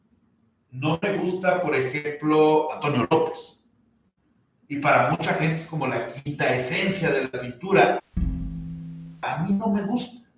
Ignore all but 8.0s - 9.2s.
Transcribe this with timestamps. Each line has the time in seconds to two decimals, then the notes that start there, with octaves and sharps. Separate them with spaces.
8.17 E3 C4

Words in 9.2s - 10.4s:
A mí no me gusta.